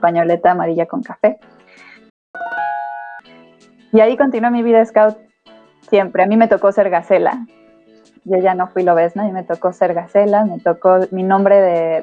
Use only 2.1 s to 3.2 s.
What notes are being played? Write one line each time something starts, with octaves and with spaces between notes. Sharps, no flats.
F#5
F5
A#5
F#5
G#5